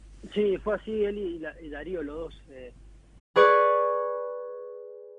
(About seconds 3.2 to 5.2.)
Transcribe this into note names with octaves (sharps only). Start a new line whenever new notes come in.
G#4 B4 D5 C#6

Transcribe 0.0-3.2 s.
Sí, fue así, él y, Darío, los dos. Eh,